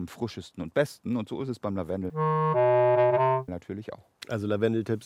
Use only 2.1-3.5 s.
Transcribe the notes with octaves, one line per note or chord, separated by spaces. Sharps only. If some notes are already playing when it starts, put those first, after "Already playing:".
D#3
B2
B2
B2
C3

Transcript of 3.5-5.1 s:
natürlich auch. Also Lavendeltipps